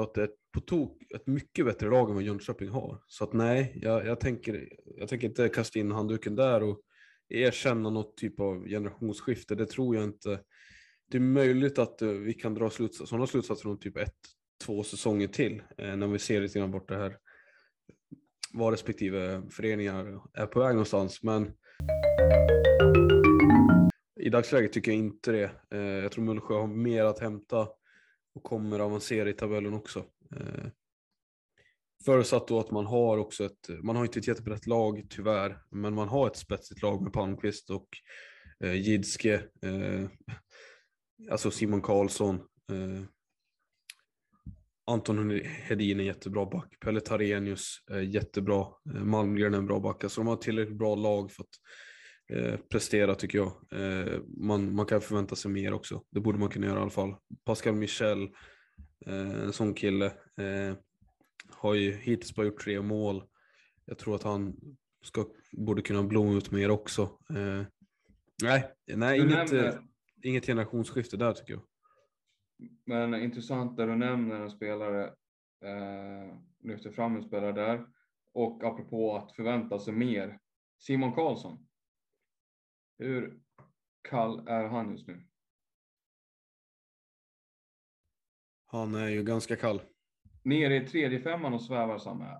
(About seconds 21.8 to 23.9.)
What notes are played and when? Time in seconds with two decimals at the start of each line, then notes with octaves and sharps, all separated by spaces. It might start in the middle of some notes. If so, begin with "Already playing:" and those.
Already playing: D#2 D3
21.89 D#5
22.03 D5
22.18 D#2 D#3 C5
22.31 D#5
22.34 D5
22.49 A#4
22.65 C5
22.79 F2 D#3 G4
22.95 F4
23.10 G4
23.24 D#4
23.39 G2 D3 D4
23.50 A#3
23.55 C4
23.69 F3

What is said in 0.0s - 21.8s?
att det är ett, på tok, ett mycket bättre lag än vad Jönköping har. Så att nej, jag, jag, tänker, jag tänker inte kasta in handduken där och erkänna något typ av generationsskifte. Det tror jag inte. Det är möjligt att eh, vi kan dra slutsatser, sådana slutsatser om typ ett, två säsonger till eh, när vi ser lite grann bort det här var respektive föreningar är på väg någonstans. Men